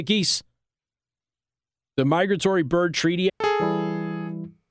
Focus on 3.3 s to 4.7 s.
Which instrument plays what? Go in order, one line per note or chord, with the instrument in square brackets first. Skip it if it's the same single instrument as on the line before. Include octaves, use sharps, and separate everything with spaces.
[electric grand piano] G#4 A4
[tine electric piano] E3 G3 E4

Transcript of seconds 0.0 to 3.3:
geese? The Migratory Bird Treaty